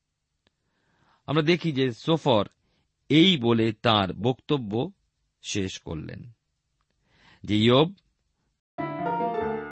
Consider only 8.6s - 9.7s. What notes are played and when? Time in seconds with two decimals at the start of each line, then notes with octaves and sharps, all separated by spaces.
8.78 D3 E4 E5
8.99 F3
9.06 A#4 A#5
9.20 A#3
9.34 A4 A5
9.41 D2